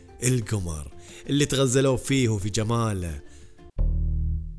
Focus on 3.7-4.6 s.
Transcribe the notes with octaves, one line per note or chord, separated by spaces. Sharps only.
D#1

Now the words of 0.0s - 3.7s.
القمر اللي تغزلوا فيه وفي جماله.